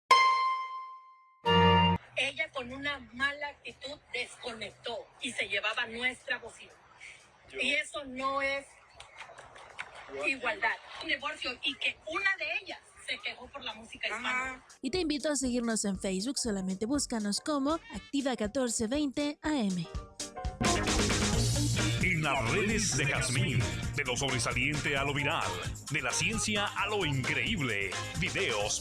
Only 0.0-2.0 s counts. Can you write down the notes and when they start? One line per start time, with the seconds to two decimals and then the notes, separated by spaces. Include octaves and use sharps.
0.11 C6
1.46 F#2 F3 A#4 D5 A#5